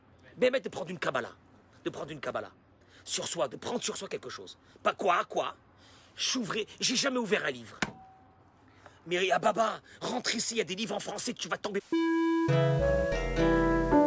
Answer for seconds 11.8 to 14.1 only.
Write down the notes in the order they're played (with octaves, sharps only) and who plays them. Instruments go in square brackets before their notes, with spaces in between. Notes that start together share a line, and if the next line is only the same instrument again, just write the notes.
[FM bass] E4
[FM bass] C#3 [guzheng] E3 E4 [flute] E5
[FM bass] B1 [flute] C#5
[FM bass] F1 [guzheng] A#4 E5 F5
[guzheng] E3 G3 [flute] E4
[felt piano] D4